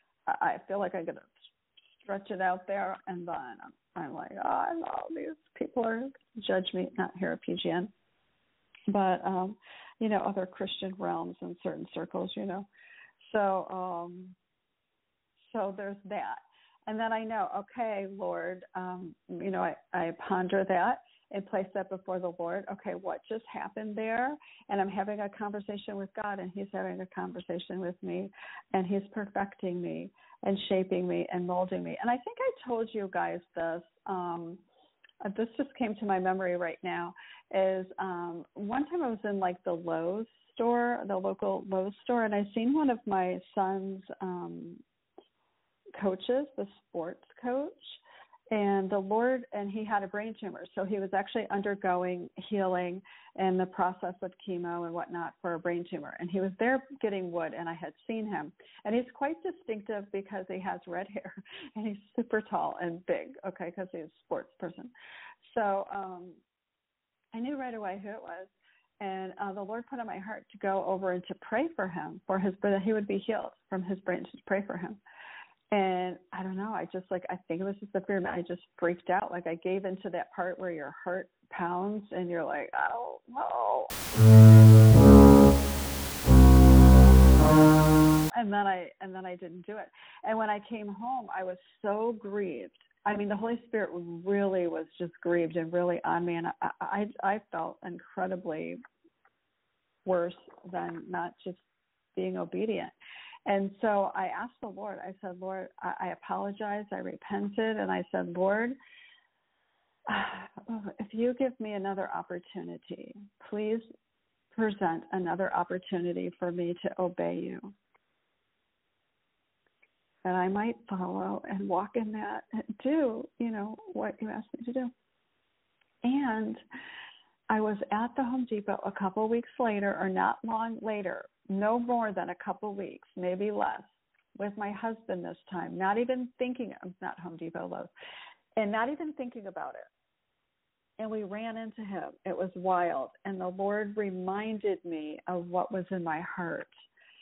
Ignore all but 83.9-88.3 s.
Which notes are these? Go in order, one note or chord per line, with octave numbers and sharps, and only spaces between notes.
A2
C#2
C2
D#3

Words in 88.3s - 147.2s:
And then I, and then I didn't do it. And when I came home, I was so grieved. I mean, the Holy Spirit really was just grieved and really on me. And I, I, I felt incredibly worse than not just being obedient. And so I asked the Lord, I said, Lord, I, I apologized. I repented. And I said, Lord, if you give me another opportunity, please present another opportunity for me to obey you. That I might follow and walk in that and do, you know, what you asked me to do. And I was at the Home Depot a couple weeks later, or not long later, no more than a couple weeks, maybe less, with my husband this time, not even thinking of not Home Depot Lowe's, and not even thinking about it. And we ran into him. It was wild. And the Lord reminded me of what was in my heart